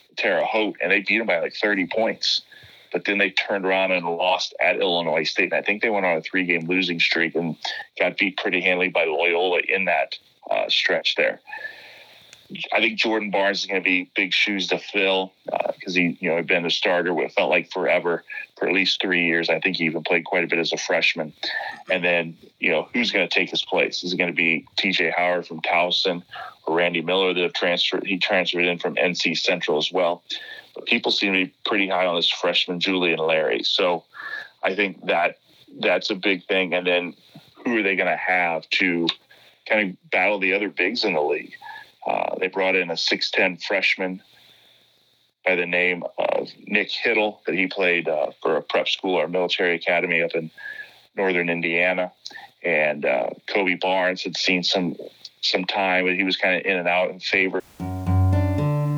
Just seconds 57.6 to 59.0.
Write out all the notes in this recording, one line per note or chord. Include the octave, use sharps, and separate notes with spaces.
F#2
F#2
D4
D3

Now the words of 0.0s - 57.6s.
Terre Haute, and they beat them by like 30 points. But then they turned around and lost at Illinois State. And I think they went on a three game losing streak and got beat pretty handily by Loyola in that uh, stretch there. I think Jordan Barnes is going to be big shoes to fill because uh, he, you know, had been a starter. What felt like forever for at least three years. I think he even played quite a bit as a freshman. And then, you know, who's going to take his place? Is it going to be T.J. Howard from Towson or Randy Miller that transferred? He transferred in from NC Central as well. But people seem to be pretty high on this freshman Julian Larry. So I think that that's a big thing. And then who are they going to have to kind of battle the other bigs in the league? Uh, they brought in a 6'10 freshman by the name of Nick Hittle that he played uh, for a prep school or military academy up in northern Indiana. And uh, Kobe Barnes had seen some some time, but he was kind of in and out in favor.